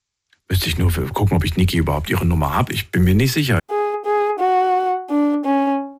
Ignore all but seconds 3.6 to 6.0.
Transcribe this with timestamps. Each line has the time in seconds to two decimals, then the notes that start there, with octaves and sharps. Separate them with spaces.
3.70 G#4
4.05 G#4
4.40 F#4
5.10 D4
5.45 C#4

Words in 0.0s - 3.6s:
Müsste ich nur gucken, ob ich Niki überhaupt ihre Nummer habe. Ich bin mir nicht sicher.